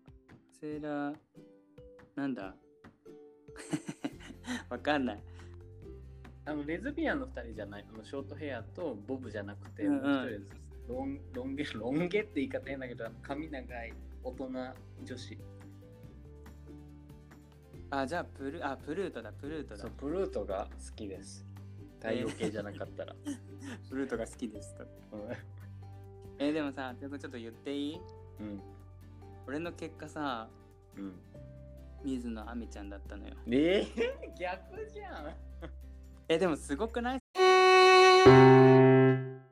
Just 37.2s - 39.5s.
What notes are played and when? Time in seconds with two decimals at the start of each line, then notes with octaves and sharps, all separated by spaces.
37.38 F#4
38.26 C3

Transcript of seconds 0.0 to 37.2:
セーラー。なんだ？わかんない。あのレズビアンの2人じゃない？あのショートヘアとボブじゃなくて、うんうん。もう一人ロンロン毛ロン毛って言い方変だけど髪長い大人女子あじゃあプルあプルートだプルートだ。そうプルートが好きです。太陽系じゃなかったら、プルートが好きですと。えでもさちょっとちょっと言っていい？うん。俺の結果さうん。水野亜美ちゃんだったのよ。えー、逆じゃん。えでもすごくない？